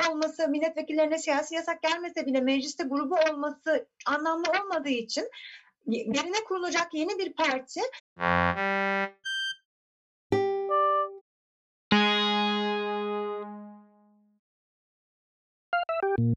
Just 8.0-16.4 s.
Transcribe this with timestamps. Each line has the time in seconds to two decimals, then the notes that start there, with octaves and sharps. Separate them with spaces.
8.18 F2
8.55 G3
9.24 G6
10.32 G4
10.70 D5
11.92 G#3 G#4
15.73 F5
15.89 E5
16.03 G4
16.18 A#2